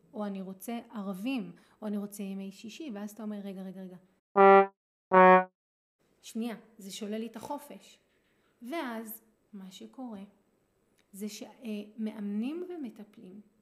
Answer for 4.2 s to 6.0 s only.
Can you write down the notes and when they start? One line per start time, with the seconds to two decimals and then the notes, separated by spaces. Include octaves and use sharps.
4.37 G3
5.13 F#3